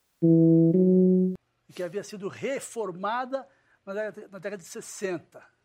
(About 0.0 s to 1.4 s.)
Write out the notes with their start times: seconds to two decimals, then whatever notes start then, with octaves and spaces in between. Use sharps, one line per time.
0.23 E3
0.73 F#3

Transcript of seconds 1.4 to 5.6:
e que havia sido reformada na década, na década de 60.